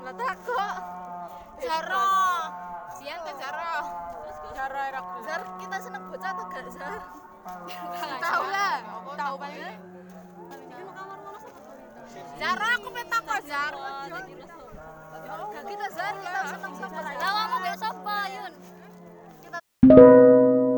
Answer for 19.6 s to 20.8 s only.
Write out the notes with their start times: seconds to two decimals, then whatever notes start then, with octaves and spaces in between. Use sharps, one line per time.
19.83 C4
19.90 D#5
19.97 B4